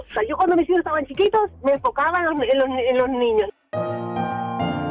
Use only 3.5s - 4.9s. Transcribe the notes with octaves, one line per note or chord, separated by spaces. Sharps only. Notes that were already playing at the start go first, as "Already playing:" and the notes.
A#2 F3 D#5
A#2 F3 G5
F2 D3 F3 F5